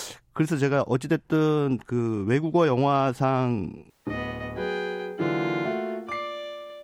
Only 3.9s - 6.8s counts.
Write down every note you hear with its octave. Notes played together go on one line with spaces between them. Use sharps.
D1 B3 D#5
F#3 G#4 B4 G5
D3 E3 F#3 A#3 F4
A3 F#4 F#5
D5 D6 C7